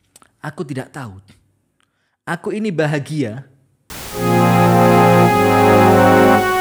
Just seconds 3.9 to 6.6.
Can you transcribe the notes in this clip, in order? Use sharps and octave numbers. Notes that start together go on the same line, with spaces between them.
A#2 F3 C4 G#4
G#4
G#2 F#3 C4
F#4